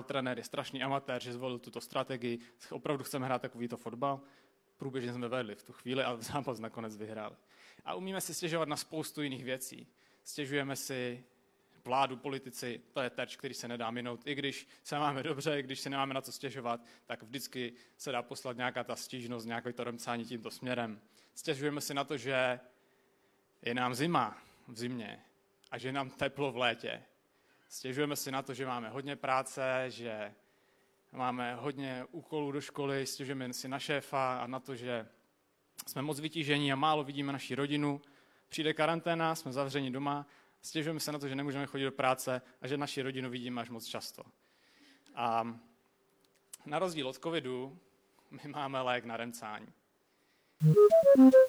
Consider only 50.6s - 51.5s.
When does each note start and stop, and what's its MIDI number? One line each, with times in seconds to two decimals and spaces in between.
50.61 50.75 51
50.75 50.86 68
50.91 51.02 76
51.04 51.16 73
51.17 51.28 60
51.33 51.42 72